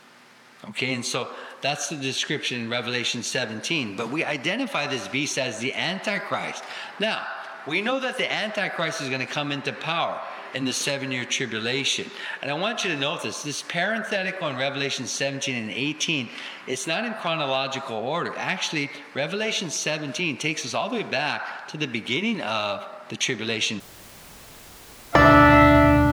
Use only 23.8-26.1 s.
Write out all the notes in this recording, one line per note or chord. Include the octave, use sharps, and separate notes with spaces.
E1 D2 D4 D5 E5